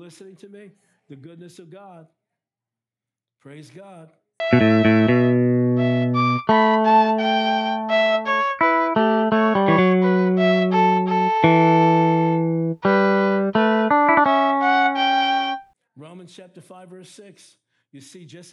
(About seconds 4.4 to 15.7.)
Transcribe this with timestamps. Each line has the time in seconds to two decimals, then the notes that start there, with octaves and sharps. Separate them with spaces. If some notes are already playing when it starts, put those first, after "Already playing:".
Already playing: E5
4.53 B2
4.61 A2
4.85 A2
5.08 B2
5.78 E5
6.15 D6
6.49 A3 B5
6.85 A5
7.19 G5
7.90 E5
8.26 C#5
8.61 E4 B4
8.96 A3 G4
9.32 A3 C#5
9.55 G3
9.67 E3 C#5
9.78 F#3
10.02 B4
10.38 E5
10.72 A4
11.08 A4
11.44 E3
12.84 G3 B4
13.55 A3 B4
13.91 D4
14.09 E4
14.17 D4
14.25 C#4 E5
14.61 F#5
14.97 G5